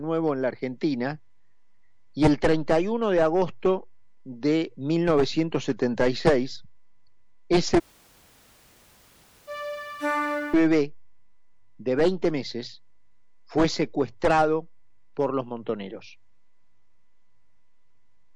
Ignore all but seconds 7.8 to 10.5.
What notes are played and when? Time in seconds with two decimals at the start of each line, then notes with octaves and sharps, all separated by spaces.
9.47 D5
10.01 D4